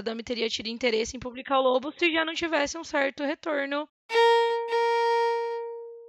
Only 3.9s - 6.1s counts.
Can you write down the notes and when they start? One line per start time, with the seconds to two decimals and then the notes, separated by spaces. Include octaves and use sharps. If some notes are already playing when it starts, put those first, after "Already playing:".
4.10 A#4
4.69 A#4